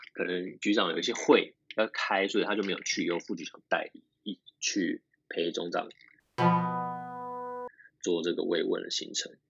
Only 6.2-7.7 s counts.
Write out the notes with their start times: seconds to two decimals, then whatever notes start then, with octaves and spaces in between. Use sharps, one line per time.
6.38 B2 F3 B3